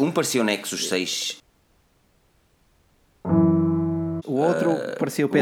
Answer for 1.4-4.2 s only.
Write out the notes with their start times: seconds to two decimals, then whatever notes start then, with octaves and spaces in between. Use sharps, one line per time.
3.25 F#2 E3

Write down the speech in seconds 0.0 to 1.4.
Um parecia o Nexus 6.